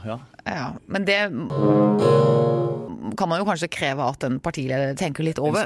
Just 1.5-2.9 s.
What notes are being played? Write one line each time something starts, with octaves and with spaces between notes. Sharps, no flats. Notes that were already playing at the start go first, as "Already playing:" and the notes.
Already playing: D#2 C#3 G#3 C#4 F#4
G#2
D#2 A#2 C#3 G#3 C#4 F#4